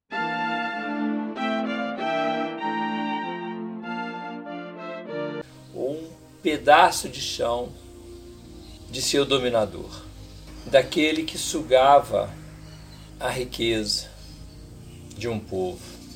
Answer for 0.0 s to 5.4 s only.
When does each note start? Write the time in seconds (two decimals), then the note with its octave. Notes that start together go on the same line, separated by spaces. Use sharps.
0.12 E3 A#3 D4 F5 A5
0.75 E3 A3 D4
1.36 E3 A3 C4 E5 G5
1.67 D5 F5
1.98 E3 A#3 D4 E5 G5
2.60 E3 A3 D4 G5 A#5
3.22 F3 A3 C4
3.84 F3 A#3 D4 F5 A5
4.46 F3 A3 D4 D5 F5
4.77 C5 E5
5.08 D3 F3 A3 D4 A#4 D5